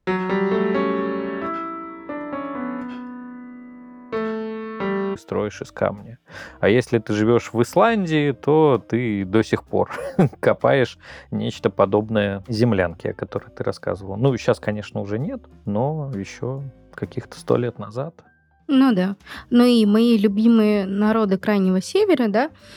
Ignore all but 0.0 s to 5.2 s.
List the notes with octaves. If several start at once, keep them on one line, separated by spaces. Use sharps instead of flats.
F#3
G3
A3
C#4
E4
D4
C#4
B3
A3
G3